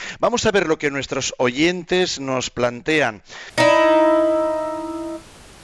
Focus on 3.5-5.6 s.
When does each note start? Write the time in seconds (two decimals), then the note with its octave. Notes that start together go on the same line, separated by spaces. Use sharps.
3.58 D#4 E4